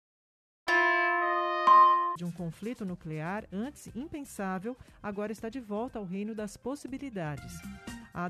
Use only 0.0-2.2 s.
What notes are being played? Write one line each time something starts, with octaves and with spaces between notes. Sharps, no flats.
E4 F4
D#5
C6